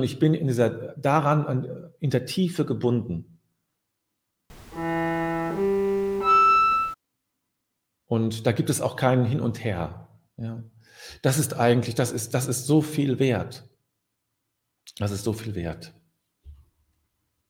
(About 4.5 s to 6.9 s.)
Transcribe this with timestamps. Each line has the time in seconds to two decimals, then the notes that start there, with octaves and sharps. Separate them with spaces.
4.75 E3
5.52 G3
6.23 E6